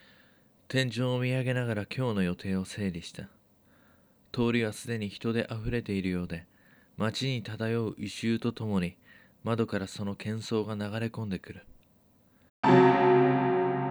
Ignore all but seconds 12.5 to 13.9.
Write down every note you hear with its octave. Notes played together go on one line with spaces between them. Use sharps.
C#2 C3 F#3 A5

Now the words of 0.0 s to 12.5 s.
天井を見上げながら今日の予定を整理した。通りはすでに人であふれているようで街に漂う異臭とともに窓からその喧騒が流れ込んでくる。